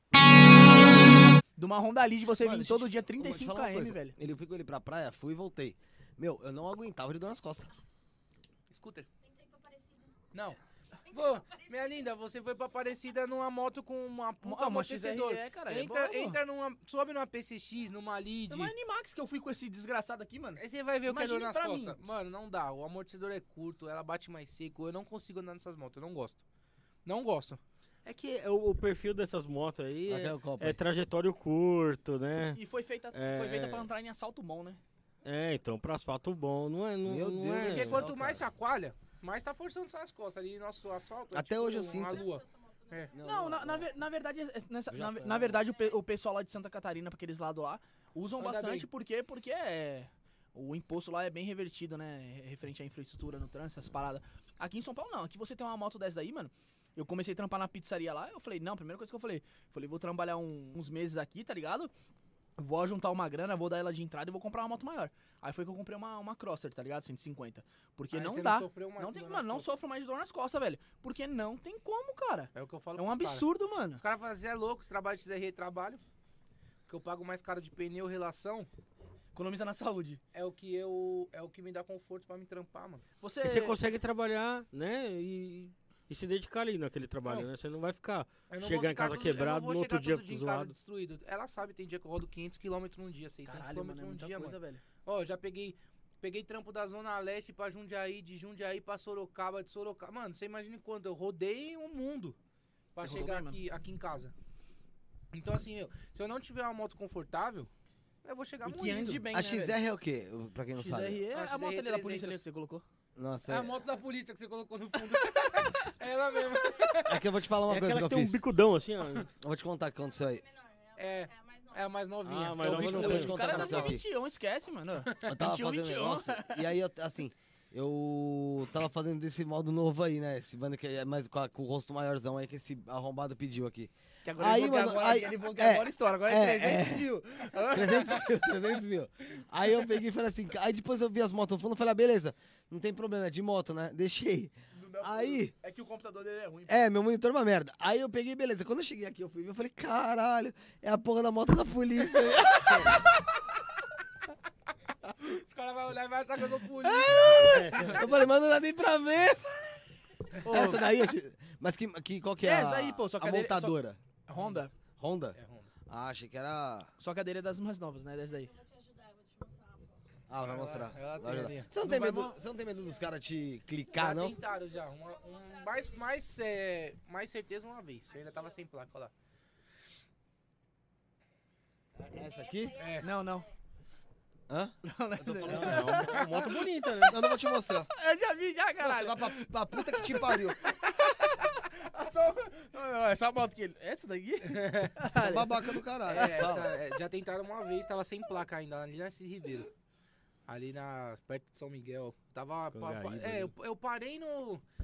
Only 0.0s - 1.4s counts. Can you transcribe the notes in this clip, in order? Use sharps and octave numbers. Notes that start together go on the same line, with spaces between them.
D3 F#3 B3 C#4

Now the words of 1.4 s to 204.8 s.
De uma Honda Lead você Mano, vir todo dia eu vou te 35 falar uma km, velho. Ele, eu fui com ele pra praia, fui e voltei. Meu, eu não aguentava ele dor nas costas. Scooter. Não. Pô, minha linda, você foi pra Aparecida numa moto com uma puta Ah, uma amortecedor. XRE, cara, é entra, boa, pô. entra numa. Sobe numa PCX, numa Lead. É uma Animax que eu fui com esse desgraçado aqui, mano. Aí você vai ver o que é dor nas costas. mim. Mano, não dá. O amortecedor é curto, ela bate mais seco. Eu não consigo andar nessas motos, eu não gosto. Não gosto. É que o, o perfil dessas motos aí é, é é trajetório curto, né? E foi feita, É. foi feita pra entrar em assalto bom, né? É, então, pra asfalto bom, não é. Não, Meu não Deus é... do Porque quanto mais chacoalha, mais tá forçando suas costas. Ali nosso asfalto. é Até tipo hoje eu uma sinto. lua. Né? É. Não, na, na, ver- na verdade, é- nessa- na, tô- na verdade o, pe- o pessoal lá de Santa Catarina, pra aqueles lados lá, usam Anda bastante bem. porque, porque é, o imposto lá é bem revertido, né? Referente à infraestrutura no trânsito, essas paradas. Aqui em São Paulo não, aqui você tem uma moto dessa daí, mano. Eu comecei a trampar na pizzaria lá, eu falei, não, primeira coisa que eu falei, falei, vou trabalhar um- uns meses aqui, tá ligado? Vou juntar uma grana, vou dar ela de entrada e vou comprar uma moto maior. Aí foi que eu comprei uma, uma Crosser, tá ligado? 150. Porque Aí não dá. mais Não tem, mano, não sofro mais de dor nas costas, velho. Porque não tem como, cara. É o que eu falo É um absurdo, mano. Os caras falam, você é louco, você trabalha de XRE trabalho. Que eu pago mais caro de pneu relação. Economiza na saúde. É o que eu. É o que me dá conforto pra me trampar, mano. Você, E você consegue trabalhar, né? E, e se dedicar ali naquele trabalho, Não. né? Você não vai ficar. Não Chegar em casa quebrado, no outro dia dia em casa destruído. Ela sabe, tem dia que eu rodo 500 km num dia, 600 Caralho, km mano, é num muita dia, coisa, mano. velho. Ó, eu já peguei. Peguei trampo da Zona Leste pra Jundiaí, de Jundiaí pra Sorocaba, de Sorocaba. Mano, você imagina quanto? Eu rodei o mundo pra Você chegar bem, aqui, aqui em casa. Então, assim, meu, se eu não tiver uma moto confortável, eu vou chegar E que moído. ande bem, A né, XR velho? é o quê? Pra quem não sabe. XR é Ah, a moto ali da 300. polícia ali que você colocou. Nossa, É é, a moto da polícia que você colocou no fundo. é ela mesmo. é que eu vou te falar uma É coisa que que eu tem um fiz. bicudão assim, ó. Eu vou te contar o que aconteceu aí. É é, É. a- é mais nova. É a mais novinha. Ah, mas Eu não, não vi- lembro. O cara é você. 2021, esquece, mano. Eu tava 21, fazendo 21. negócio. E aí, eu, assim, eu tava fazendo desse modo novo aí, né? Esse mano que é mais com, a- com o rosto maiorzão aí que esse arrombado pediu aqui. Que agora Aí, ele mano, agora, aí- ele falou que é, agora estoura, agora é, é 300 é. mil. 300 mil, 300 mil. Aí eu peguei e falei assim, aí depois eu vi as motos no fundo, eu falei, ah, beleza, não tem problema, é de moto, né? Deixei. Aí, É que o computador dele é ruim. é, meu monitor é uma merda. Aí eu peguei, beleza, quando eu cheguei aqui, eu fui ver, eu falei, caralho, é a porra da moto da polícia. Os caras vão olhar e vai achar que eu sou polícia. eu falei, mas não dá nem pra ver. Essa daí, mas que, que, qual que é, É, a, essa daí, pô, só que a a dele- só- montadora? Honda. Honda? É, Honda. Ah, achei que era... Só que a dele é das mais novas, né? Dessa daí. Eu vou te ajudar, eu vou te mostrar uma foto. Ah, vai Ela- mostrar. ela Vai tem ajudar. ali. Você não, Não tem vai medo, mo- você não tem medo dos caras te Já clicar, não? tentaram já. Uma, um, mais, mais, é, mais certeza uma vez. Eu ainda tava sem placa, olha lá. Essa aqui? É. Não, não. Hã? Não, não, Eu tô não. falando- Não, é uma moto bonita, né? Eu não vou te mostrar. Eu já vi, já, Você caralho. vai pra, pra puta que te pariu. Só- Não, não, Essa moto que ele... Essa daqui? Babaca do caralho. É, essa- é, já tentaram uma vez, tava sem placa ainda, ali na Cis Ribeiro. Ali na, perto de São Miguel. Tava. pa- pa- é, eu, eu parei no,